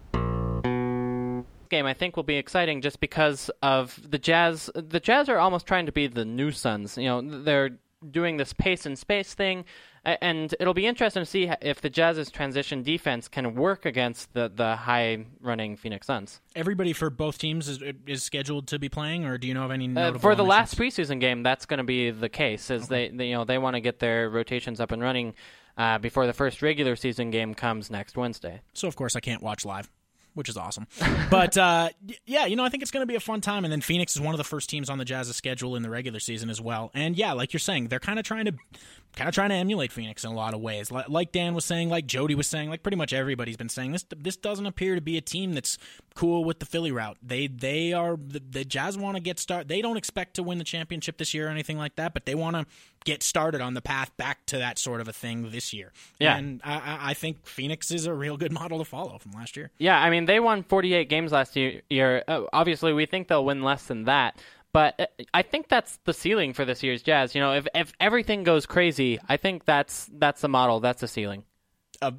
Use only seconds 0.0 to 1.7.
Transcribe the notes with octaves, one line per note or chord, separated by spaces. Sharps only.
A#1
B2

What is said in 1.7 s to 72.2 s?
game I think will be exciting just because of the Jazz. The Jazz are almost trying to be the new Suns. You know, they're doing this pace and space thing, and it'll be interesting to see if the Jazz's transition defense can work against the the high running Phoenix Suns. Everybody for both teams is is scheduled to be playing, or do you know of any Uh, for the omissions? last preseason game, that's going to be the case. Is they, they you know they want to get their rotations up and running uh, before the first regular season game comes next Wednesday. So of course I can't watch live, which is awesome. but uh, yeah, you know I think it's going to be a fun time. And then Phoenix is one of the first teams on the Jazz's schedule in the regular season as well. And yeah, like you're saying, they're kind of trying to kind of trying to emulate Phoenix in a lot of ways. Like, Dan was saying, like Jody was saying, like pretty much everybody's been saying this. This doesn't appear to be a team that's cool with the Philly route. They they are the, the Jazz want to get start. They don't expect to win the championship this year or anything like that, but they want to get started on the path back to that sort of a thing this year. Yeah. and I- I, think Phoenix is a real good model to follow from last year. Yeah, I mean they won 48 games last year. year. Uh, obviously, we think they'll win less than that. But uh, I think that's the ceiling for this year's Jazz. You know, if if everything goes crazy, I think that's that's the model. That's the ceiling. uh,